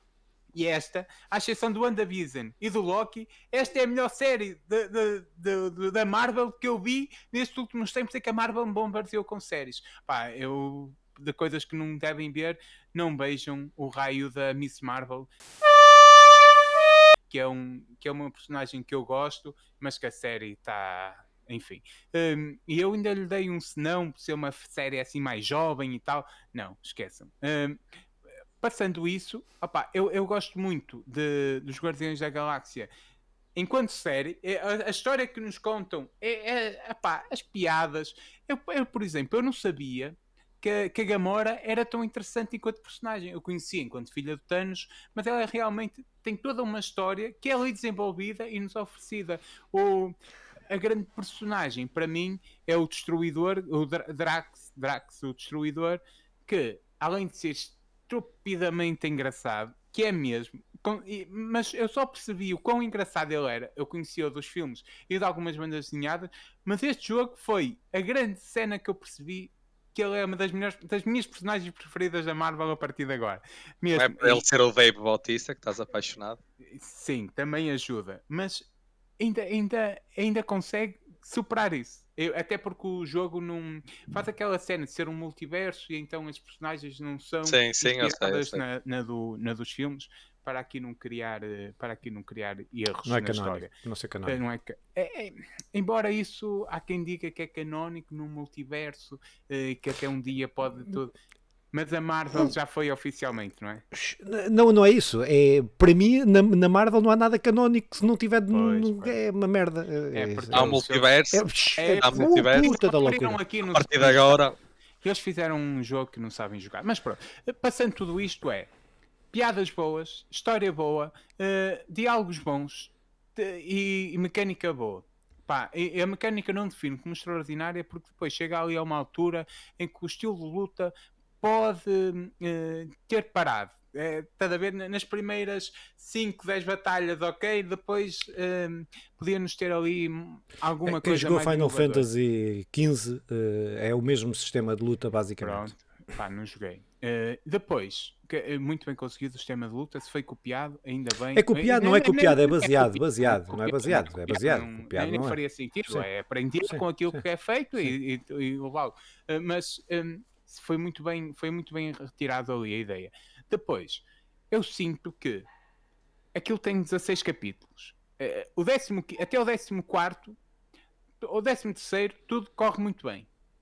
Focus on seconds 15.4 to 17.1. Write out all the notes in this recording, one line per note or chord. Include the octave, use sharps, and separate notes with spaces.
D5
D#5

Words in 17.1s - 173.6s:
que é, um, que é uma personagem que eu gosto, mas que a série está enfim. Um, e eu ainda lhe dei um senão por ser uma série assim mais jovem e tal. Não, esqueçam. Um, passando isso, opa, eu, eu gosto muito de, dos Guardiões da Galáxia. Enquanto série, é, a, história que nos contam é, é as piadas. Eu, eu, por exemplo, eu não sabia que, que, a Gamora era tão interessante enquanto personagem. Eu conhecia enquanto filha de Thanos, mas ela realmente tem toda uma história que é ali desenvolvida e nos oferecida. O, a grande personagem para mim é o Destruidor, o Drax, Drax, o Destruidor, que além de ser estupidamente engraçado, que é mesmo, mas eu só percebi o quão engraçado ele era. Eu conhecia-o dos filmes e de algumas bandas desenhadas, mas este jogo foi a grande cena que eu percebi que ele é uma das, melhores, das minhas personagens preferidas da Marvel a partir de agora. Mesmo. é para ele ser o Dave Bautista que estás apaixonado? Sim, também ajuda. Mas ainda, ainda, ainda consegue superar isso. Eu, até porque o jogo não faz aquela cena de ser um multiverso e então as personagens não são sim, sim, eu sei, eu sei. Na, na, do, na dos filmes para aqui não criar eh, para aqui não criar erros não é na canónico, história. Não sei canónico. Não é, é, é, embora isso há quem diga que é canónico num multiverso eh, que até um dia pode tudo mas a Marvel já foi oficialmente, não é? Não, não é isso. É, para mim, na, na Marvel não há nada canónico se não tiver. Pois, pois. É uma merda. É, é há um multiverso. É, há multiverso. Puta da loucura. Aqui a partir de agora. Eles fizeram um jogo que não sabem jogar. Mas pronto, passando tudo isto é piadas boas, história boa, uh, diálogos bons e, e mecânica boa. Pá, a mecânica não define como extraordinária porque depois chega ali a uma altura em que o estilo de luta pode uh, ter parado. É, estás a ver? Nas primeiras 5, 10 batalhas, ok, depois uh, podíamos ter ali alguma é, coisa. Quem jogou Final Fantasy XV uh, é o mesmo sistema de luta, basicamente. Pronto, pá, não joguei. Uh, depois, que é muito bem conseguido o sistema de luta, se foi copiado, ainda bem. É copiado, não é copiado, é baseado, baseado, não é baseado, é baseado. Não, copiado nem, não é. faria sentido, é aprender com aquilo que é feito e, e, e levá-lo. mas um, foi muito bem, foi muito bem retirado ali a ideia. Depois, eu sinto que aquilo tem 16 capítulos. Eh, o décimo, até o 14 o 13 tudo corre muito bem.